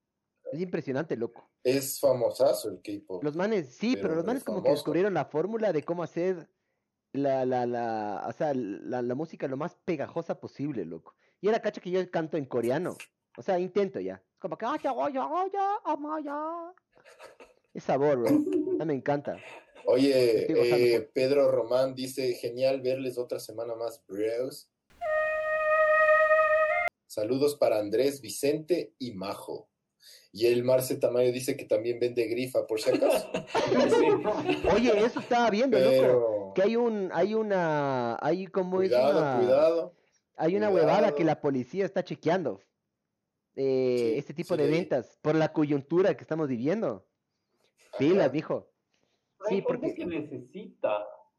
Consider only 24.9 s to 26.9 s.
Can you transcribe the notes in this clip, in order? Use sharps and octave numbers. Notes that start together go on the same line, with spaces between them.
F5
D#5
F5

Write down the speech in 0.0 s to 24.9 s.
Es impresionante, loco. Es famosazo el K-pop. Los manes, sí, pero, Pero los es manes como que descubrieron la fórmula de cómo hacer la, la, la, o sea, la, la música lo más pegajosa posible, loco. Y era cacha que yo canto en coreano. O sea, intento ya. Como que, "Ah, ya, ya, ya, ya, ama, ya". Es sabor, bro. Ya me encanta. Oye, eh. Pedro Román dice, genial verles otra semana más, bros.